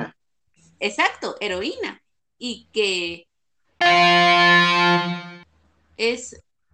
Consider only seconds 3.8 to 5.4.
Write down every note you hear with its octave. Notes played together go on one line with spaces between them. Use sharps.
F3 F4